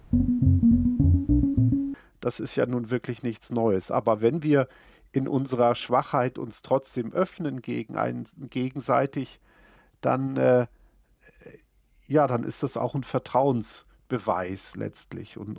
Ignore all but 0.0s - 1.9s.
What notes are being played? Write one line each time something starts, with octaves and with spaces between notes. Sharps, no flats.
F#1 B3
C4
B3
F#2 C#3 C4
A#3
F1 B3
B3
F2 D3 C#4
C#4
B1 D4
C#4
A#2 C4
C#4